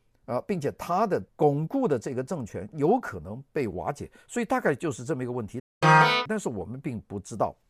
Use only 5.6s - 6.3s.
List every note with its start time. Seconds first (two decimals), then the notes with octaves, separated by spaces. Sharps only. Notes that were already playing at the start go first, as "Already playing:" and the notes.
5.83 D#3 F3
6.01 A3 B3